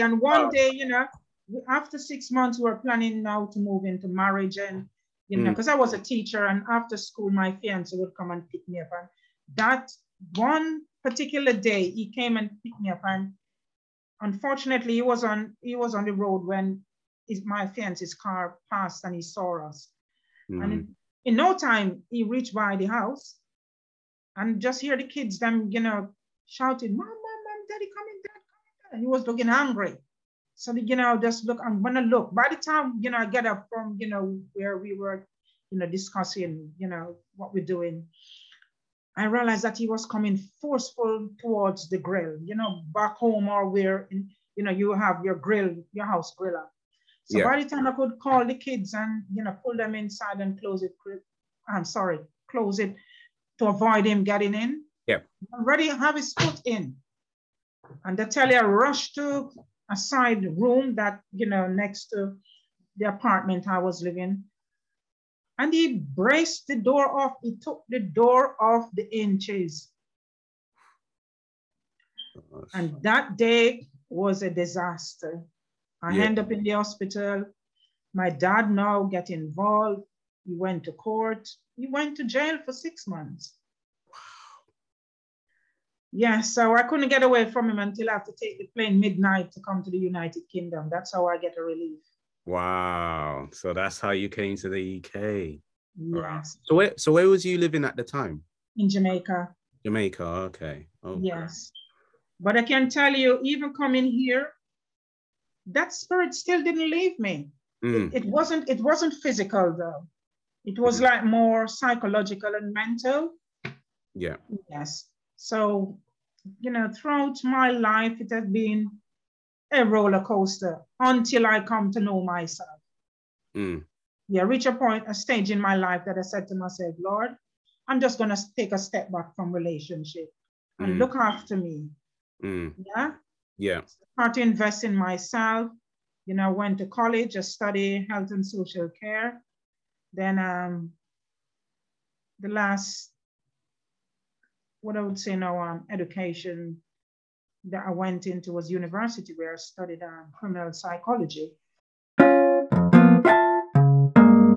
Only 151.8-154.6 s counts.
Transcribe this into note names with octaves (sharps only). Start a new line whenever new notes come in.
C#4 F4
C2 F2
F3 A#3 B3 F4
F4 E5 F#5 A5
C#3
G2 G#3 A#3